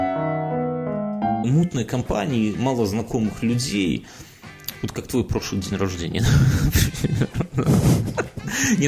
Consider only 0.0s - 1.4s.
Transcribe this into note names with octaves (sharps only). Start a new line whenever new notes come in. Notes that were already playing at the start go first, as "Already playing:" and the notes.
Already playing: F#2 E5 F#5
D#3
B3
G#3
A2 F5 G5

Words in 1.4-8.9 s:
мутной компании, мало знакомых людей, вот как твой прошлый день рождения. Не,